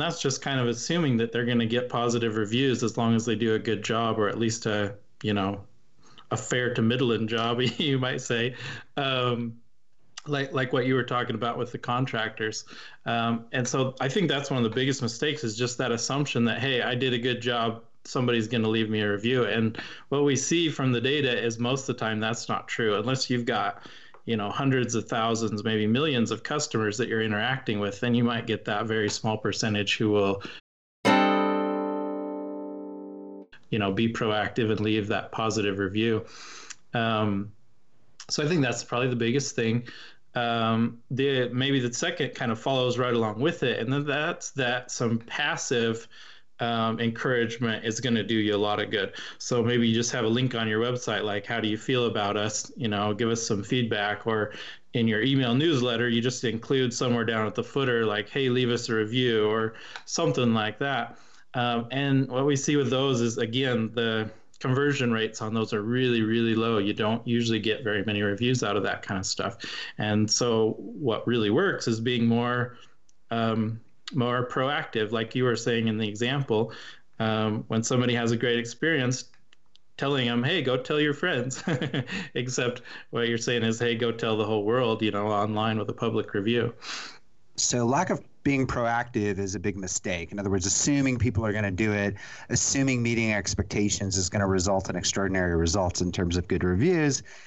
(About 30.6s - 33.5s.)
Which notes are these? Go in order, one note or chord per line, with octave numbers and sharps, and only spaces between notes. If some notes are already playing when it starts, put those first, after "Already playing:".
G3 C4 D4 A4 D#5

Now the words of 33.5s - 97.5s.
you know be proactive and leave that positive review. Um, so I think that's probably the biggest thing. Um, the maybe the second kind of follows right along with it, and then that's that some passive um, encouragement is going to do you a lot of good. So maybe you just have a link on your website, like, how do you feel about us? You know, give us some feedback. Or in your email newsletter, you just include somewhere down at the footer, like, hey, leave us a review or something like that. Um, and what we see with those is, again, the conversion rates on those are really really low. You don't usually get very many reviews out of that kind of stuff. And so what really works is being more um, more proactive. Like you were saying in the example um, when somebody has a great experience telling them hey go tell your friends. Except what you're saying is hey go tell the whole world you know online with a public review. So lack of being proactive is a big mistake. In other words, assuming people are going to do it, assuming meeting expectations is going to result in extraordinary results in terms of good reviews,